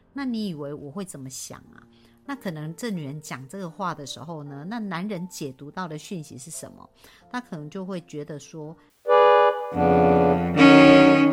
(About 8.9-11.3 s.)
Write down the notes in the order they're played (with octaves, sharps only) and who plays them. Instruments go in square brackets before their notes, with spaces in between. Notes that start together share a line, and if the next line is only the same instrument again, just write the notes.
[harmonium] G#4 B4 D5
[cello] F2 [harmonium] C#3 B3 D4
[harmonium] D3 F#3 [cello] D#3 C#4